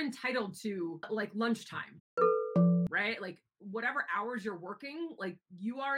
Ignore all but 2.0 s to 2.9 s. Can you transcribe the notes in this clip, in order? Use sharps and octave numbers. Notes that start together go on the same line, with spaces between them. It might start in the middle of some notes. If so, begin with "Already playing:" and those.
A4 B4
F3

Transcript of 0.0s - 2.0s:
entitled to like lunchtime,